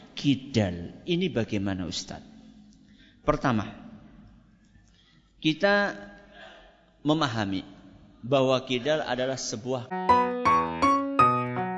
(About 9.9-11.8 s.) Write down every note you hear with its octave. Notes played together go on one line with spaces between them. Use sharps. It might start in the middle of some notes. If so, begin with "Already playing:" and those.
Already playing: F#3
B3 B5
E2 C#6
C#4 C#6
B2 D#6
F#3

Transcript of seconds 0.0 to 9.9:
kidal. Ini bagaimana Ustaz? Pertama, kita memahami bahwa kidal adalah sebuah